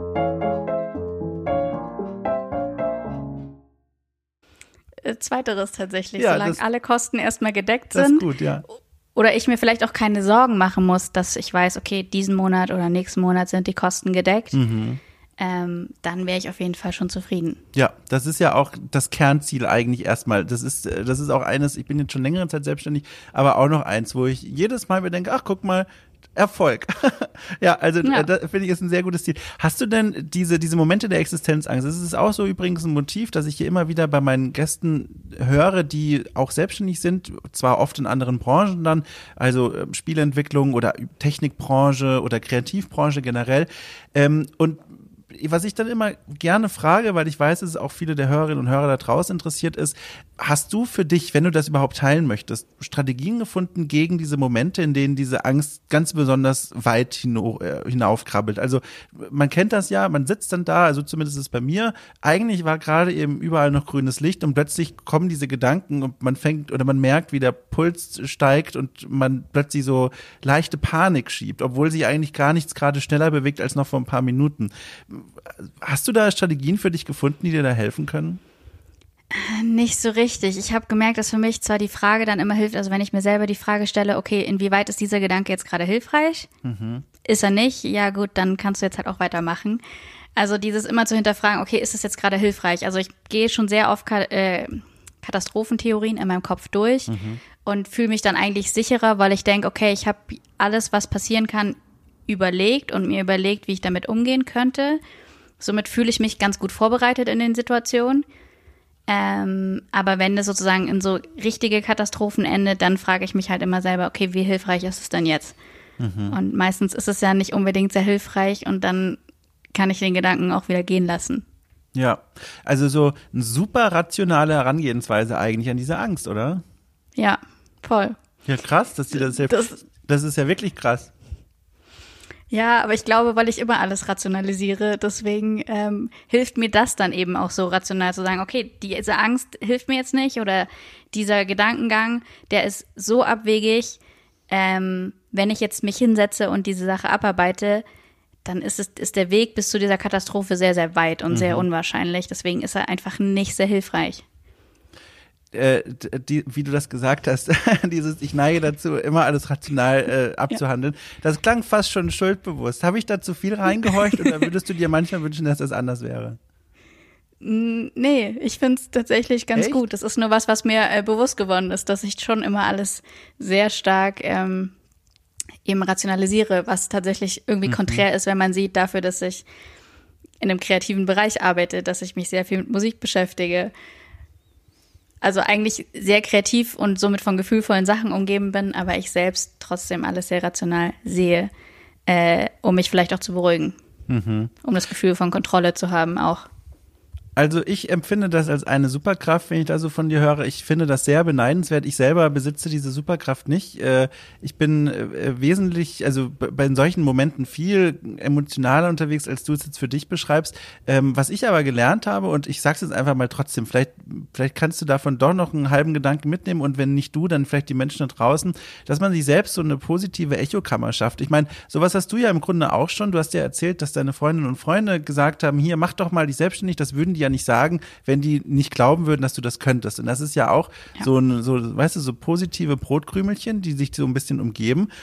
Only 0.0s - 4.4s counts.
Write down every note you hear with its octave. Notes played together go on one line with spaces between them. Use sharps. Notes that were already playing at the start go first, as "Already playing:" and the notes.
Already playing: F2
E3 C#5 F5
G#3 C#5 F5
C4 C5 E5
F2
E3
A#1 C#5 F5
A#2
G3
C4 E5 G5
A#1 C#5 F5
A#2 C5 E5
C#2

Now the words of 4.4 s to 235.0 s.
Äh, zweiteres tatsächlich, ja, solange das, alle Kosten erstmal gedeckt sind. Das ist gut, ja. Oder ich mir vielleicht auch keine Sorgen machen muss, dass ich weiß, okay, diesen Monat oder nächsten Monat sind die Kosten gedeckt. Mhm ähm, dann wäre ich auf jeden Fall schon zufrieden. Ja, das ist ja auch das Kernziel eigentlich erstmal. Das ist, äh, das ist auch eines, ich bin jetzt schon längere Zeit selbstständig, aber auch noch eins, wo ich jedes Mal bedenke, ach guck mal, Erfolg. ja, also ja. Äh, da finde ich ist ein sehr gutes Ziel. Hast du denn diese diese Momente der Existenzangst? Das ist auch so übrigens ein Motiv, das ich hier immer wieder bei meinen Gästen höre, die auch selbstständig sind, zwar oft in anderen Branchen dann, also ähm, Spielentwicklung oder Technikbranche oder Kreativbranche generell. Ähm, und was ich dann immer gerne frage, weil ich weiß, dass es auch viele der Hörerinnen und Hörer da draußen interessiert ist, hast du für dich, wenn du das überhaupt teilen möchtest, Strategien gefunden gegen diese Momente, in denen diese Angst ganz besonders weit äh, hinaufkrabbelt? Also man kennt das ja, man sitzt dann da, also zumindest ist es bei mir, eigentlich war gerade eben überall noch grünes Licht und plötzlich kommen diese Gedanken und man fängt oder man merkt, wie der Puls steigt und man plötzlich so leichte Panik schiebt, obwohl sich eigentlich gar nichts gerade schneller bewegt als noch vor ein paar Minuten. Hast du da Strategien für dich gefunden, die dir da helfen können? Nicht so richtig. Ich habe gemerkt, dass für mich zwar die Frage dann immer hilft, also wenn ich mir selber die Frage stelle, okay, inwieweit ist dieser Gedanke jetzt gerade hilfreich? Mhm. Ist er nicht? Ja gut, dann kannst du jetzt halt auch weitermachen. Also dieses immer zu hinterfragen, okay, ist es jetzt gerade hilfreich? Also ich gehe schon sehr oft äh, Katastrophentheorien in meinem Kopf durch mhm. und fühle mich dann eigentlich sicherer, weil ich denke, okay, ich habe alles, was passieren kann, überlegt und mir überlegt, wie ich damit umgehen könnte. Somit fühle ich mich ganz gut vorbereitet in den Situationen. Ähm, aber wenn es sozusagen in so richtige Katastrophen endet, dann frage ich mich halt immer selber, okay, wie hilfreich ist es denn jetzt? Mhm. Und meistens ist es ja nicht unbedingt sehr hilfreich und dann kann ich den Gedanken auch wieder gehen lassen. Ja, also so eine super rationale Herangehensweise eigentlich an diese Angst, oder? Ja, voll. Ja, krass, dass die das hilft. Das, das ist ja wirklich krass. Ja, aber ich glaube, weil ich immer alles rationalisiere, deswegen ähm, hilft mir das dann eben auch so rational zu sagen, okay, diese Angst hilft mir jetzt nicht oder dieser Gedankengang, der ist so abwegig, ähm, wenn ich jetzt mich hinsetze und diese Sache abarbeite, dann ist es ist der Weg bis zu dieser Katastrophe sehr sehr weit und mhm. sehr unwahrscheinlich. Deswegen ist er einfach nicht sehr hilfreich äh, die, wie du das gesagt hast, dieses ich neige dazu, immer alles rational äh, abzuhandeln. Ja. Das klang fast schon schuldbewusst. Habe ich da zu viel reingehorcht oder würdest du dir manchmal wünschen, dass das anders wäre? Nee, ich finde es tatsächlich ganz Echt? gut. Das ist nur was, was mir äh, bewusst geworden ist, dass ich schon immer alles sehr stark ähm, eben rationalisiere, was tatsächlich irgendwie mhm. konträr ist, wenn man sieht dafür, dass ich in einem kreativen Bereich arbeite, dass ich mich sehr viel mit Musik beschäftige, also eigentlich sehr kreativ und somit von gefühlvollen Sachen umgeben bin, aber ich selbst trotzdem alles sehr rational sehe, äh, um mich vielleicht auch zu beruhigen. Mhm. Um das Gefühl von Kontrolle zu haben auch. Also ich empfinde das als eine Superkraft, wenn ich da so von dir höre. Ich finde das sehr beneidenswert. Ich selber besitze diese Superkraft nicht. Äh, ich bin äh, wesentlich, also bei solchen Momenten viel emotionaler unterwegs, als du es jetzt für dich beschreibst. Ähm, was ich aber gelernt habe, und ich sag's jetzt einfach mal trotzdem, vielleicht, vielleicht kannst du davon doch noch einen halben Gedanken mitnehmen und wenn nicht du, dann vielleicht die Menschen da draußen, dass man sich selbst so eine positive Echokammer schafft. Ich meine, sowas hast du ja im Grunde auch schon. Du hast ja erzählt, dass deine Freundinnen und Freunde gesagt haben, hier, mach doch mal dich selbstständig, das würden die ja nicht sagen, wenn die nicht glauben würden, dass du das könntest. Und das ist ja auch ja. so ein, so, weißt du, so positive Brotkrümelchen, die sich so ein bisschen umgeben.